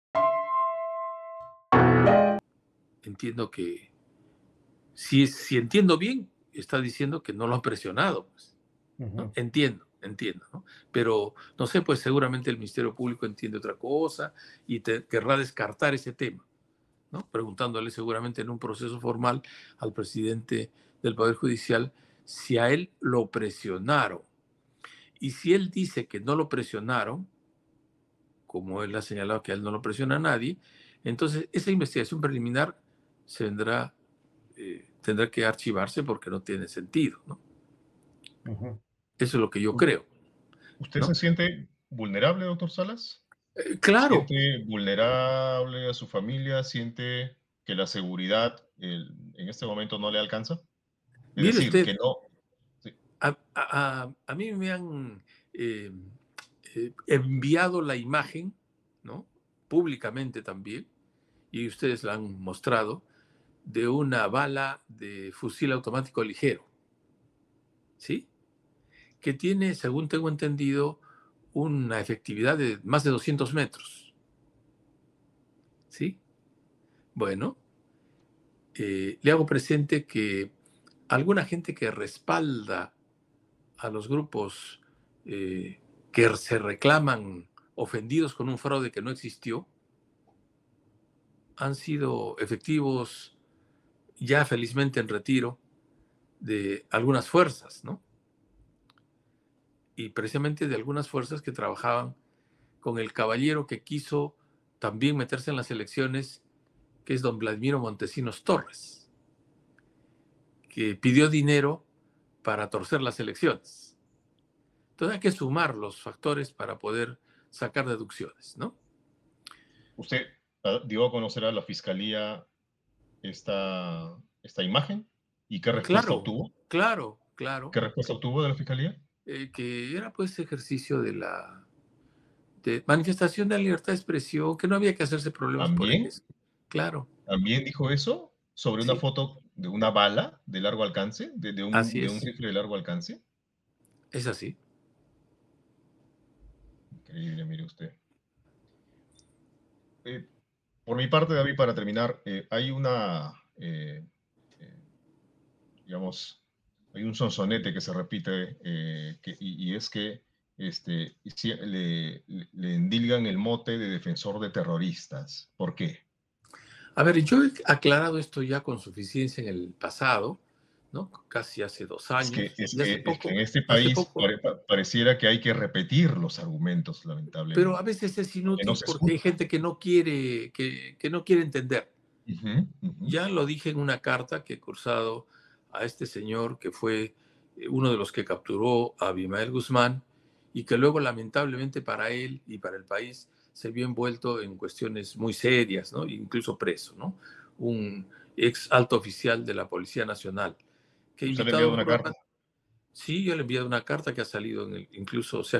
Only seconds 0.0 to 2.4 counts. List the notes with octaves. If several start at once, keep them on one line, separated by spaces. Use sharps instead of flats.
E5 C6
B1 F2 B2 E3 F#5 C#6
G#3 F4 D5 D#5 G5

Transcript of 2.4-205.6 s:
entiendo que, si, si entiendo bien, está diciendo que no lo han presionado. Pues, Entiendo, entiendo. ¿no? Pero no sé, pues seguramente el Ministerio Público entiende otra cosa y querrá descartar ese tema. ¿no? Preguntándole seguramente en un proceso formal al presidente del Poder Judicial si a él lo presionaron. Y si él dice que no lo presionaron, como él ha señalado que a él no lo presiona a nadie, entonces esa investigación preliminar se vendrá eh, tendrá que archivarse porque no tiene sentido. ¿no? Eso es lo que yo creo. ¿Usted se siente vulnerable, doctor Salas? Eh, claro. ¿Siente vulnerable a su familia? ¿Siente que la seguridad en este momento no le alcanza? Es decir, que no. A, mí me han eh, enviado la imagen, ¿no? Públicamente también, y ustedes la han mostrado, de una bala de fusil automático ligero, ¿sí? Que tiene, según tengo entendido, una efectividad de más de 200 metros. ¿Sí? Bueno, eh, le hago presente que alguna gente que respalda a los grupos eh, que se reclaman ofendidos con un fraude que no existió, han sido efectivos ya felizmente en retiro de algunas fuerzas, ¿no? Y precisamente de algunas fuerzas que trabajaban con el caballero que quiso también meterse en las elecciones, que es don Vladimiro Montesinos Torres, que pidió dinero para torcer las elecciones. Entonces hay que sumar los factores para poder sacar deducciones, ¿no? Usted dio a conocer a la Fiscalía esta, esta imagen y qué respuesta obtuvo. Claro, claro. ¿Qué respuesta obtuvo de la fiscalía? Eh, que era pues ejercicio de la de manifestación de libertad de expresión, que no había que hacerse problemas ¿También? por eso. Claro. ¿También dijo eso sobre una foto de una bala de largo alcance, de, un, de un rifle de largo alcance? Es así. Increíble, mire usted. Eh, por mi parte, David, para terminar, eh, hay una, eh, eh, digamos, hay un sonsonete que se repite y, es que este, le, le, endilgan el mote de defensor de terroristas. ¿Por qué? A ver, yo he aclarado esto ya con suficiencia en el pasado. ¿No? Casi hace dos años. Es que, en este país pareciera que hay que repetir los argumentos, lamentablemente. Pero a veces es inútil porque hay gente que no quiere, que, no quiere entender. Ya lo dije en una carta que he cursado a este señor que fue eh, uno de los que capturó a Abimael Guzmán y que luego lamentablemente para él y para el país se vio envuelto en cuestiones muy serias, ¿no? incluso preso, ¿no? un ex alto oficial de la Policía Nacional que he invitado una carta? Sí, yo le he enviado una carta que ha salido, en el, incluso se ha